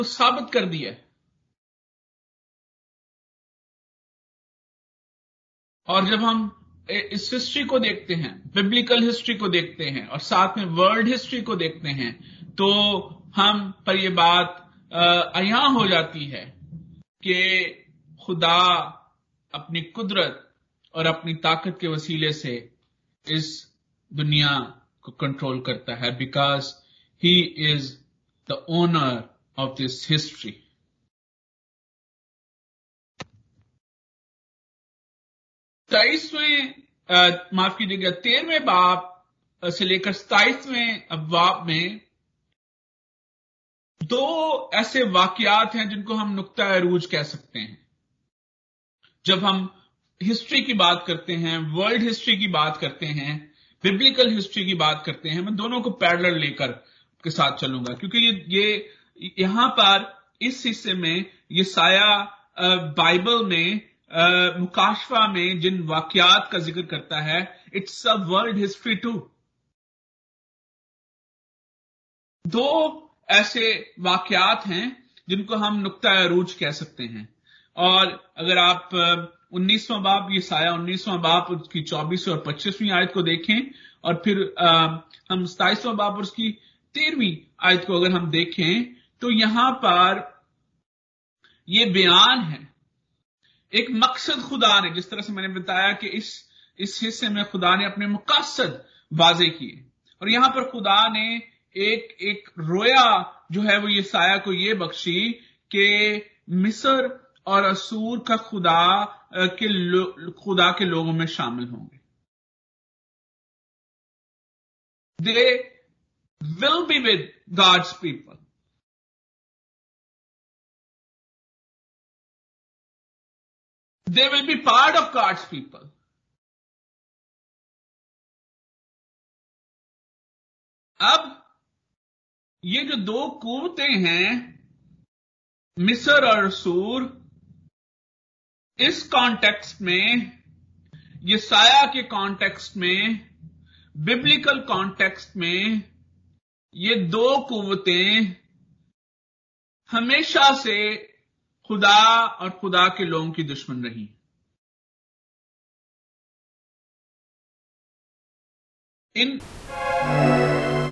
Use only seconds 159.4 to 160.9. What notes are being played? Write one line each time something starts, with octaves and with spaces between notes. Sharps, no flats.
C5 C#5 F5 G#5
D3 B3 F#4 E5 E6 E7
C6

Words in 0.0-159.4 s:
को साबित कर दिया। है और जब हम इस हिस्ट्री को देखते हैं बिब्लिकल हिस्ट्री को देखते हैं, और साथ में वर्ल्ड हिस्ट्री को देखते हैं तो हम पर यह बात अया हो जाती है कि खुदा अपनी कुदरत और अपनी ताकत के वसीले से इस दुनिया को कंट्रोल करता है because he is the owner of this history तेईसवें माफ़ कीजिएगा, तेरहवें बाप से लेकर सताइसवें अफवाब में दो ऐसे वाकयात हैं जिनको हम नुकता अरूज कह सकते हैं। जब हम हिस्ट्री की बात करते हैं, वर्ल्ड हिस्ट्री की बात करते हैं बिब्लिकल हिस्ट्री की बात करते हैं, मैं दोनों को पैरल लेकर के साथ चलूँगा, क्योंकि ये ये यहाँ पर इस हिस्से में ये साया बाइबल में मुकाशवा में जिन वाक्यात का ज़िक्र करता है, it's a world history too. दो ऐसे वाक्यात हैं जिनको हम नुक्ता अरूज कह सकते हैं। और अगर आप उन्नीसवां बाप ये साया उन्नीसवां बाप उसकी चौबीसवीं और पच्चीसवीं आयत को देखें, और फिर हम सताइसवां बाप और उसकी तेरहवीं आयत को अगर हम देखें तो यहाँ पर ये बयान है। एक मकसद खुदा ने, जिस तरह से मैंने बताया कि इस इस हिस्से में खुदा ने अपने मकसद वाजे किए। और यहाँ पर खुदा ने एक एक रोया जो है वो ये साया को ये बख्शी कि मिस्र और असूर का खुदा के खुदा के लोगों में शामिल होंगे। They will be with God's people they will be part of God's people अब ये जो दो कुवतें हैं, मिस्र और सूर, इस कॉन्टेक्स्ट में ये साया के कॉन्टेक्स्ट में बिब्लिकल कॉन्टेक्स्ट में, ये दो कुवतें हमेशा से खुदा और खुदा के लोगों की दुश्मन रही। इन